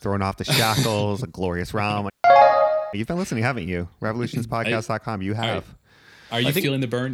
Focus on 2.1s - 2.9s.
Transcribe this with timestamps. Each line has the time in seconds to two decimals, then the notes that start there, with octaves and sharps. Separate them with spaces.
2.24 F5
2.30 C#5
2.36 G#5
2.42 D#5